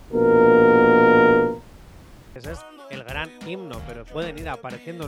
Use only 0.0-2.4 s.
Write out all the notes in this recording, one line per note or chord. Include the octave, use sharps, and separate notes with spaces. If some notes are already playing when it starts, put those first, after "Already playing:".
A#1 B2 A#3 A#4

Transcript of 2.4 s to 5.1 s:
ese es el gran himno, pero pueden ir apareciendo